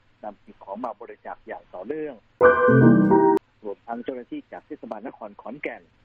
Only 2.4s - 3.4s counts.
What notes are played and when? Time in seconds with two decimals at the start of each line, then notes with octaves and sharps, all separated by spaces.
2.41 B4 C6 D6 F#6 G6
2.68 C3 A3
2.81 E3 G3 A#3 D#4
3.10 E4 G4 A#5